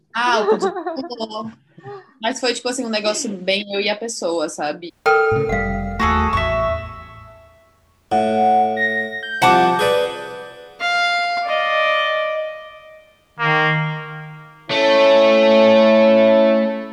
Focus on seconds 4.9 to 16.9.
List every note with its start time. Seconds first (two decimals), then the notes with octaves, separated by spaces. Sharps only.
5.06 A4 A#4 G5 F6
5.31 A2 C#3
5.49 F1 A#2 G3 F5 F#5
5.99 D#2 A3 F#4 G#4 A4
6.33 A1 E2 E5 C#6
8.12 A2 F#5
8.76 A#6
9.23 G6
9.42 C2 F3 F#5 A5 D6
9.79 G#4 B4 D5
10.80 F5
11.45 D5 D#5
13.39 D#3 A#3
14.71 A3 C#4 E4 C#5